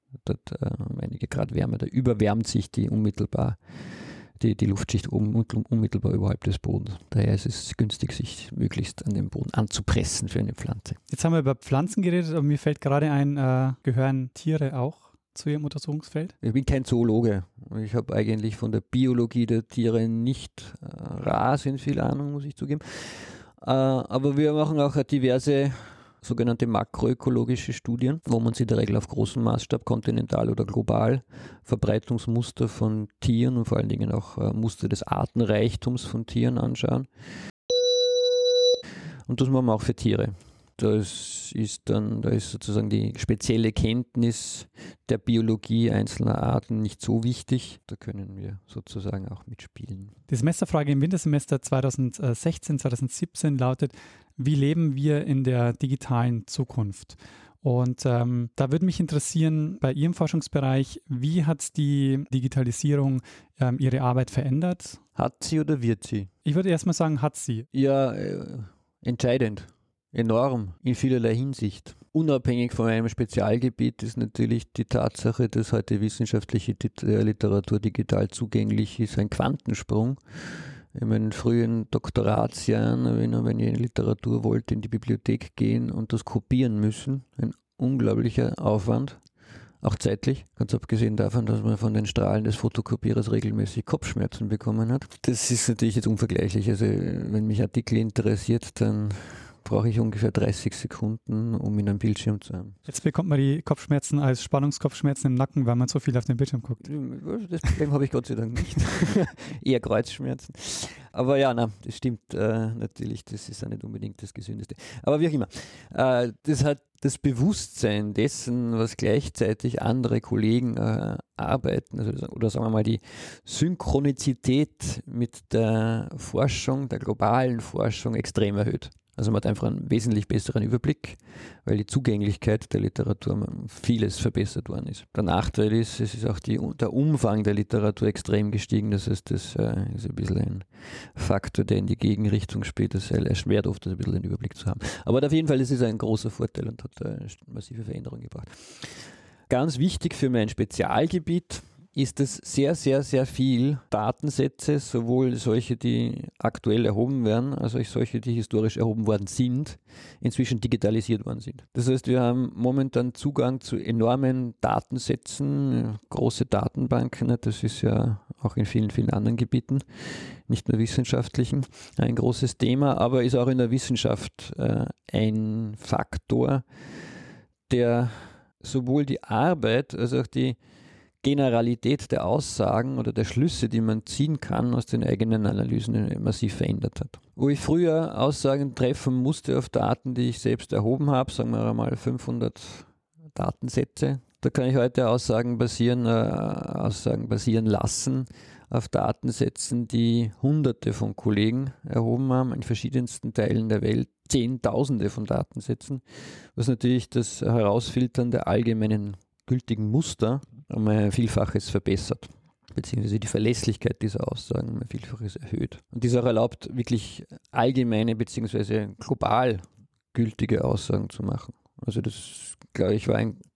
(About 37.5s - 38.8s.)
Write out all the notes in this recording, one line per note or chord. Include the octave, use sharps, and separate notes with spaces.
B4